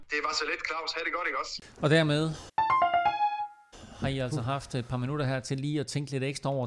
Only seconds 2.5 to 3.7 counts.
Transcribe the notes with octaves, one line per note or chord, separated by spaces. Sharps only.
A5
C6
F5
F5
G#5